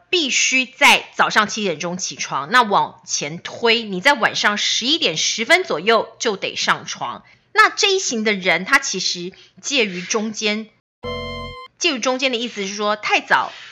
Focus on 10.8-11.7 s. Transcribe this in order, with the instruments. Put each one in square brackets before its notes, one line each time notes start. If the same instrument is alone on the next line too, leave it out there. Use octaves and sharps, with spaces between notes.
[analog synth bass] F1 [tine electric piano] A#3 D5 E5 [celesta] B4 [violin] C6